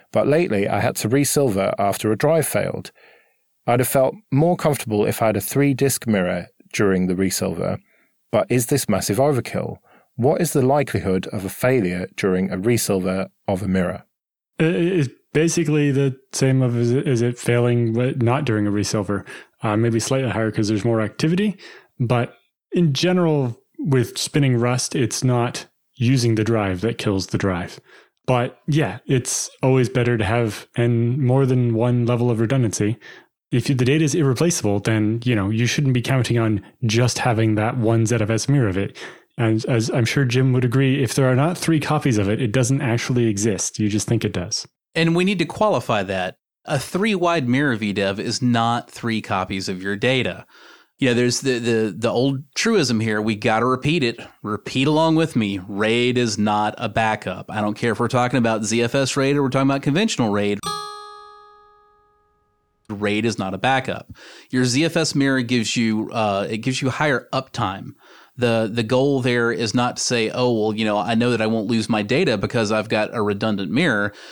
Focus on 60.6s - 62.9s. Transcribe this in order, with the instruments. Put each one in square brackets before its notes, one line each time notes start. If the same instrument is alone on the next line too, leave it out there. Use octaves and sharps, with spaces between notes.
[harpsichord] G#4 D6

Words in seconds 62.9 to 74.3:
RAID is not a backup. Your ZFS mirror gives you, uh, it gives you higher uptime. The, the goal there is not to say, oh, well, you know, I know that I won't lose my data because I've got a redundant mirror.